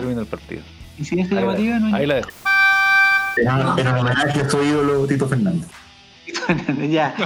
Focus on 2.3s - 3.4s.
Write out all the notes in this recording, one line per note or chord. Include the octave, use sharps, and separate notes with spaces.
G5 D6